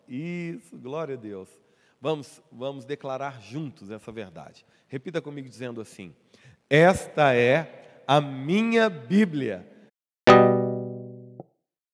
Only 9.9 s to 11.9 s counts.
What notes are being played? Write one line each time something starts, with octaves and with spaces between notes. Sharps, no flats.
B2 G3 D#5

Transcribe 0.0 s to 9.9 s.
Isso, glória a Deus. Vamos, vamos declarar juntos essa verdade. Repita comigo dizendo assim: Esta é a minha Bíblia.